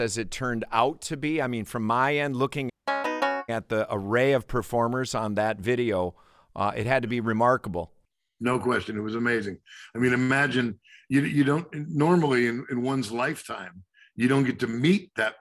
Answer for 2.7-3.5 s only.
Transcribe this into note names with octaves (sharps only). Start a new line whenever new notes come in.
G#3 C#4
B2 B3 D#4
B3 C#4 F#4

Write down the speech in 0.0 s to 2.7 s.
as it turned out to be? I mean, from my end, looking